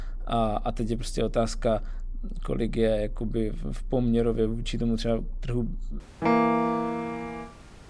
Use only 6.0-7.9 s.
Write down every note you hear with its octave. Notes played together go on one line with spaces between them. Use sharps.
E3 A#3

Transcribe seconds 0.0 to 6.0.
A, a teď je prostě otázka, kolik je jakoby v poměrově vůči tomu třeba trhu